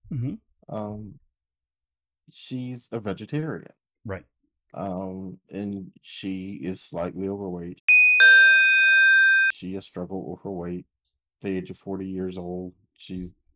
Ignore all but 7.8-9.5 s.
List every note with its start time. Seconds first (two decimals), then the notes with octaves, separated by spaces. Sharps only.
7.89 D#7
8.20 G6